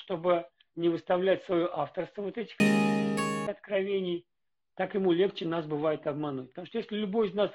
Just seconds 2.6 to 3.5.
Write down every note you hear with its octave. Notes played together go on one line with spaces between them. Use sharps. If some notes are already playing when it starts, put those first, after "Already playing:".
Already playing: D#2 C#3 G#3 D#5
C#5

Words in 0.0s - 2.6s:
чтобы не выставлять свое авторство вот этих